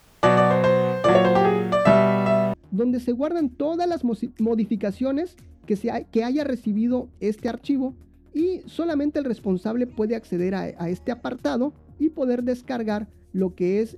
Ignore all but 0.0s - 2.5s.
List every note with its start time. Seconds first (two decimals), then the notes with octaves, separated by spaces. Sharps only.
0.23 B2 F#3 D5
0.37 D5
0.51 C5
0.64 C5
1.04 A#2 F#3 D5
1.15 C#5
1.25 C5
1.35 G4
1.45 G#4
1.72 D5
1.85 B2 G3 E5
2.26 E5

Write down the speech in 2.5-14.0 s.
donde se guardan todas las modificaciones que, haya recibido este archivo y solamente el responsable puede acceder a, este apartado y poder descargar lo que es